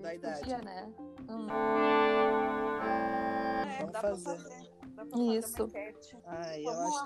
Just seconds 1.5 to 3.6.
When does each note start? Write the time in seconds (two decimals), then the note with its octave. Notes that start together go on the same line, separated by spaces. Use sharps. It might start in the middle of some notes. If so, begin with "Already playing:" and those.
Already playing: D3 A3 C4
1.73 D4
2.77 A2 G3 C4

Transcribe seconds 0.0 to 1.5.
Da gente idade. Podia, né? Hum.